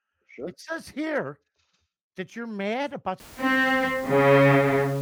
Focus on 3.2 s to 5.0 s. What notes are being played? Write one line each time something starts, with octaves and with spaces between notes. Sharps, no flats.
C4
C#3